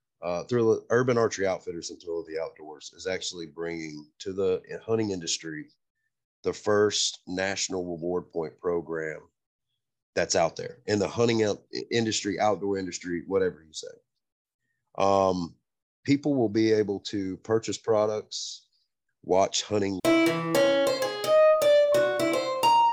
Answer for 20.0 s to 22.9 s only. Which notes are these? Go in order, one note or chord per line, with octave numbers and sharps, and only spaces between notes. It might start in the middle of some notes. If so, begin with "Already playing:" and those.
E4
E3
C#4
C5
G#4
D#5
D5
F#4
E4
C5
A#5